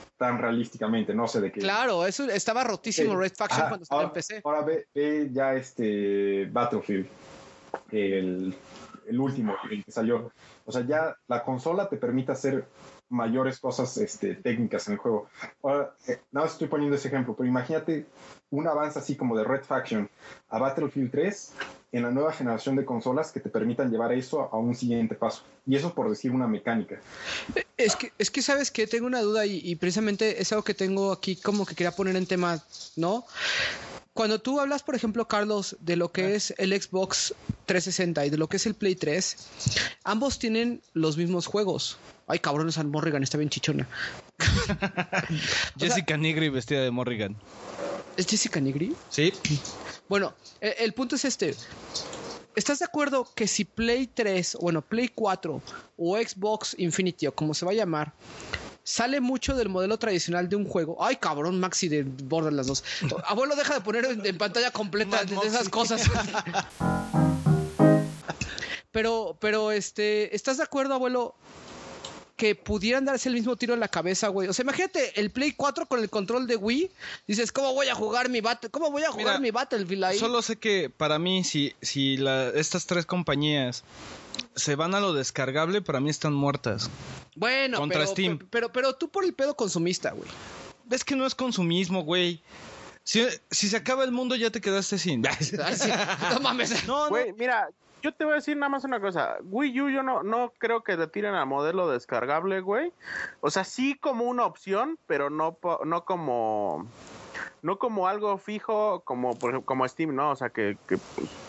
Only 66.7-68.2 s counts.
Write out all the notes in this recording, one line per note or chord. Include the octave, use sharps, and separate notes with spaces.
F1
F2 D#3
D#2
D#3 G#3 C4 D#4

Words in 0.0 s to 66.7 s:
tan realísticamente, no sé de qué. Claro, eso estaba rotísimo Sí. Red Faction cuando estaba en ahora, PC. Ahora ve, ve ya este Battlefield, el, el último, el que salió. O sea, ya la consola te permite hacer mayores cosas este, técnicas en el juego. Ahora, eh, nada más estoy poniendo ese ejemplo, pero imagínate un avance así como de Red Faction a Battlefield 3 en la nueva generación de consolas que te permitan llevar eso a un siguiente paso. Y eso por decir una mecánica. Es que, es que sabes que tengo una duda y precisamente es algo que tengo aquí como que quería poner en tema, ¿no? Cuando tú hablas, por ejemplo, Carlos, de lo que es el Xbox 360 y de lo que es el Play 3, ambos tienen los mismos juegos. Ay, cabrón, esa Morrigan está bien chichona. Jessica Nigri vestida de Morrigan. ¿Es Jessica Nigri? Sí. Bueno, e- el, punto es este. ¿Estás de acuerdo que si Play 3, bueno, Play 4 o Xbox Infinity o como se va a llamar, sale mucho del modelo tradicional de un juego? Ay, cabrón, Maxi de Borderlands 2. Abuelo, deja de poner en, en pantalla completa de, esas cosas.